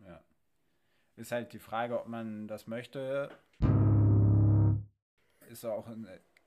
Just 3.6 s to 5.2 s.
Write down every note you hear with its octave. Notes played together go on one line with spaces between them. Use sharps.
C#2 G#2 C#3 C4